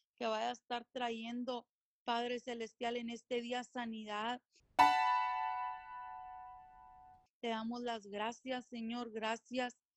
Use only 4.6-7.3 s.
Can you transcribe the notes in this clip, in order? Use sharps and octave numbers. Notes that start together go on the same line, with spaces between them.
F#5 A5 B5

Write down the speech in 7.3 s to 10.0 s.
Te damos las gracias, Señor, gracias.